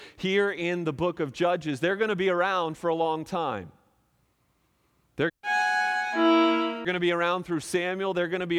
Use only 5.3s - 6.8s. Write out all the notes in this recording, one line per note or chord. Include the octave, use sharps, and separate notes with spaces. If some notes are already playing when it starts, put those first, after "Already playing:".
F#5 G#5
A#3 E4